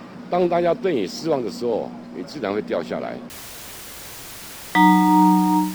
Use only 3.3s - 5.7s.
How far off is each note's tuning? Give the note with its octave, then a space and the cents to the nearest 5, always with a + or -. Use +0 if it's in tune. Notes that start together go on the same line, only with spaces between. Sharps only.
F#3 +0 D#4 -30 A#5 +0